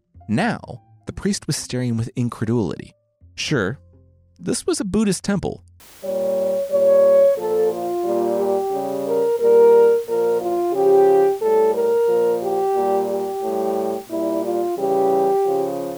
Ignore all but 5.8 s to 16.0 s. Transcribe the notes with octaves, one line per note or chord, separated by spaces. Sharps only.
A#2 G3 C#5
A#2 G3 C#5
A#2 F3 A4
F4
A#2 G3
G4
C#3 G3
A#4
A#2 G3 A#4
A#2 F3 A#4
F4
C#3 F3 G4
A2 G3 A4
A#4
A#2 F3
G4
A#2 G3
G4
A2 G3
A#2 G3 E4
F4
C#3 E3 G3 G4
C#3 F3